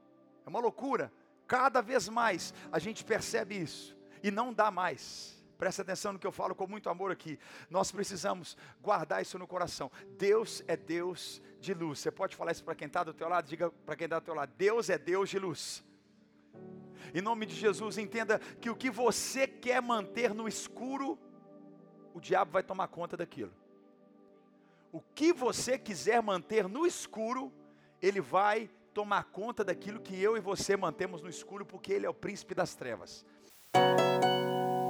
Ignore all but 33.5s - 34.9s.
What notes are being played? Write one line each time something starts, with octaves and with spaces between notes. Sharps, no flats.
C#3 F#3 B3 F#5
E5
F#5